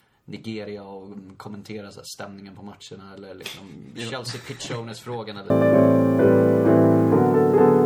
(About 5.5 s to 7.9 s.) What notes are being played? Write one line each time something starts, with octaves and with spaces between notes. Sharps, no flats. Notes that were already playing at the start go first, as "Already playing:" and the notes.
Already playing: A2 E3 G3 C4 D5
D5
A2 E3 G3 C4 C#5
A2 E3 G3 C4 B4
A2 E3 G3 C4
D3 F#3 B3 A#4
A4
G#4
D3 F#3 B3 A4